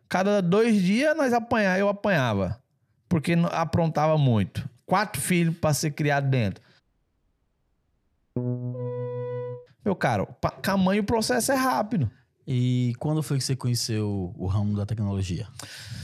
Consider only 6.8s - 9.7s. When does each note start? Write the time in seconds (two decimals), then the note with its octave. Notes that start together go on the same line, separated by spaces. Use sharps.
8.36 B2
8.75 B4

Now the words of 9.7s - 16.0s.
Meu caro, com a mãe o processo é rápido. E quando foi que você conheceu o ramo da tecnologia?